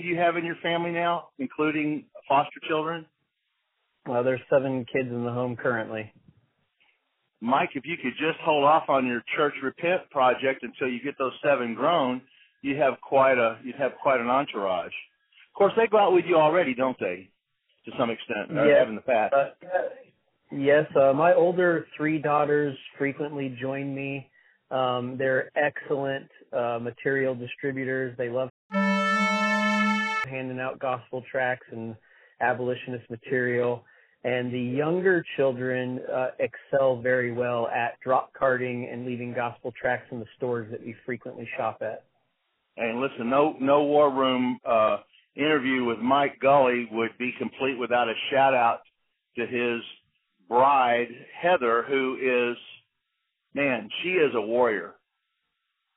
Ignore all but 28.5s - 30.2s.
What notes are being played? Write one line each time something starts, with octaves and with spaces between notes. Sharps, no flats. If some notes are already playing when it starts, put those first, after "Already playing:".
G3 A4
G#3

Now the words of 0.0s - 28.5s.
do you have in your family now, including foster children? Well, there's seven kids in the home currently. Mike, if you could just hold off on your church repent project until you get those seven grown, you have quite a you'd have quite an entourage. Of course, they go out with you already, don't they? To some extent, or Yes. have in the past. Uh, yes, uh, my older three daughters frequently join me. Um, they're excellent uh, material distributors. They love